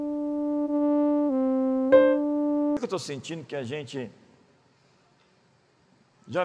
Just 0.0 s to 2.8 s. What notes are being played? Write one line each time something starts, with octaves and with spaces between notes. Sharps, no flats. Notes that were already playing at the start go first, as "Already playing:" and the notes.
Already playing: D4
D4
C4
D4 C5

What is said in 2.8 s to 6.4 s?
eu estou sentindo que a gente já